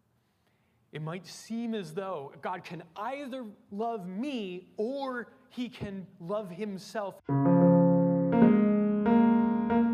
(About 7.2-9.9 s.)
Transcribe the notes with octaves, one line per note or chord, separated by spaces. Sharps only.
C#3
F3
F3
A#3
G#3
A#3
A#3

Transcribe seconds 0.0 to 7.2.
It might seem as though God can either love me or he can love himself